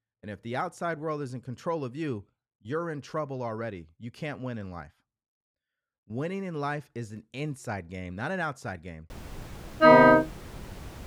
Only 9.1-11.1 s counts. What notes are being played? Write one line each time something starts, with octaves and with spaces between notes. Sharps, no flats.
C3 D#3 B3 D#4